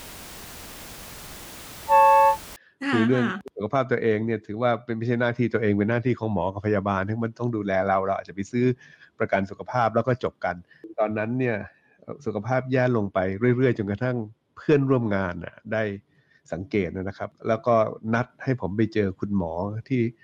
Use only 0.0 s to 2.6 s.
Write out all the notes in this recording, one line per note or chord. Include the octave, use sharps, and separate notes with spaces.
C#5 A5